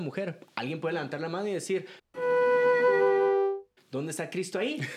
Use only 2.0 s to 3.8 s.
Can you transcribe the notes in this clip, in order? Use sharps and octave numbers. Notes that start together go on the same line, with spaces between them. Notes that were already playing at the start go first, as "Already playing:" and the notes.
B4
G4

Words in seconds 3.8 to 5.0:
¿dónde está Cristo ahí?